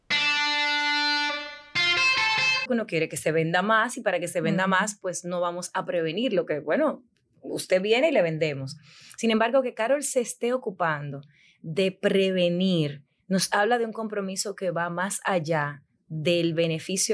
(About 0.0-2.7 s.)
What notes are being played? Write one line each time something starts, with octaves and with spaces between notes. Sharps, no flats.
D4
F4
C5
A4
C5